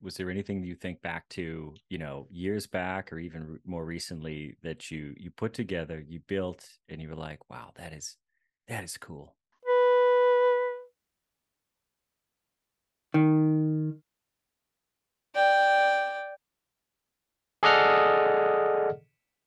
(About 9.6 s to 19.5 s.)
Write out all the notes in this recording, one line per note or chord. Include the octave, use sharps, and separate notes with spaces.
B4
D#3
D5 G5
G#4 A4 D5 D#5 F#5 F6